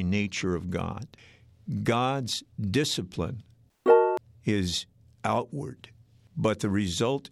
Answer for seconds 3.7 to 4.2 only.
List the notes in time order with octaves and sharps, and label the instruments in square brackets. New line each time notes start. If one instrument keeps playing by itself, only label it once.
[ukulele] F#4 A#4 D#5 A5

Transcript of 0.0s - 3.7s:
nature of God. God's discipline